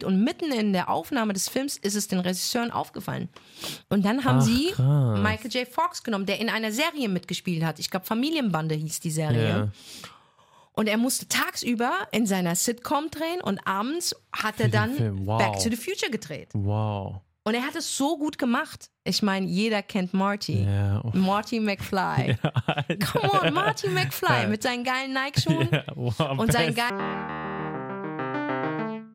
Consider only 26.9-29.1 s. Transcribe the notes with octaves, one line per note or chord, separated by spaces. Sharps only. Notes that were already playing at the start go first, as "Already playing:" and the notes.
Already playing: G3
D#2
D#2
D#2
G3
D#3
C3
G3
D#3
C3
D4
C3
D#3
A3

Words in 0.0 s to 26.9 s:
Und mitten in der Aufnahme des Films ist es den Regisseuren aufgefallen. Und dann haben Ach, sie krass. Michael J. Fox genommen, der in einer Serie mitgespielt hat. Ich glaube, Familienbande hieß die Serie. Ja. Und er musste tagsüber in seiner Sitcom drehen und abends hat er den dann wow. Back to the Future gedreht. Wow. Und er hat es so gut gemacht. Ich meine, jeder kennt Marty. Ja. oh. Marty McFly. Come on, Marty McFly mit seinen geilen Nike-Schuhen ja wow, und seinen Beste.